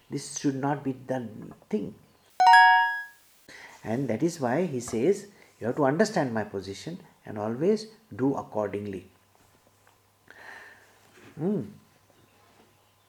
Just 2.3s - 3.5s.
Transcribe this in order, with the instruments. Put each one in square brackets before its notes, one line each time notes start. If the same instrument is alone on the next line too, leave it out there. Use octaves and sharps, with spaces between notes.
[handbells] F#5
A#5
G#6